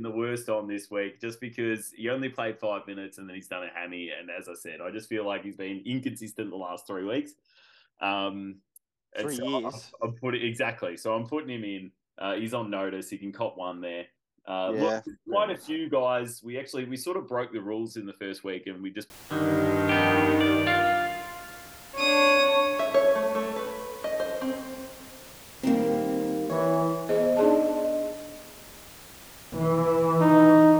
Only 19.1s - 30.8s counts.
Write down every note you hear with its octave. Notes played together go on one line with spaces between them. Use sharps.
G2 D3 D#3
F2 B3 G4
D5
F4 F5
D4 C#5 D#6
E5
C#5
A3
A3
B4
D#5
C5
C4
D#3 G3 A#3 C4
E3 C#5
B3 G#4 C5 D#5
D4 D#4 G#4 D5 D#5 A5
D#5
E3
D#4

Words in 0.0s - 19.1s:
the worst on this week just because he only played five minutes and then he's done a hammy. And as I said, I just feel like he's been inconsistent the last three weeks. Um, Three so I'm- years. I'm, putting exactly. So I'm putting him in. Uh, he's on notice. He can cop one there. Uh, Yeah. look, quite a few guys. We actually we sort of broke the rules in the first week, and we just